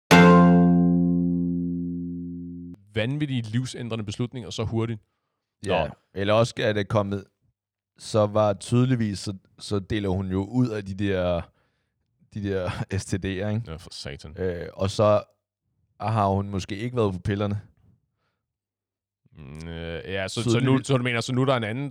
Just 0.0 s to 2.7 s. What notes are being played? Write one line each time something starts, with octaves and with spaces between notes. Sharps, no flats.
F2 C5 F5